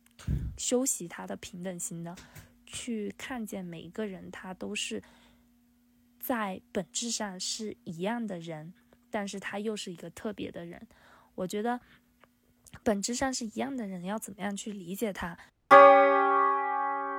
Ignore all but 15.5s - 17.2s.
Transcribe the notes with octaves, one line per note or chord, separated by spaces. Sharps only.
C#4 G4 C#5 D#6